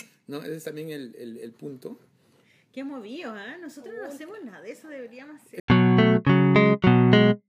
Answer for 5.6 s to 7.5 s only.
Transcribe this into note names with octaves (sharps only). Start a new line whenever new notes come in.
B2 F#3
A3
C#3 F#3
G#3
B2 F#3
G#3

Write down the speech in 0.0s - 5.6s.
¿No? Ese es también el, el, el punto. Qué movido, ¿ah? Nosotros no hacemos nada de eso, deberíamos hacer.